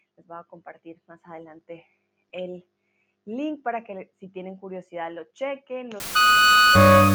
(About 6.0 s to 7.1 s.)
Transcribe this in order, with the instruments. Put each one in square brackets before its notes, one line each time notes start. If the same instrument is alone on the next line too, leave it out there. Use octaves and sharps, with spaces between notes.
[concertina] D#6 [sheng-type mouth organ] F#6
[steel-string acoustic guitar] G2 [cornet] C#5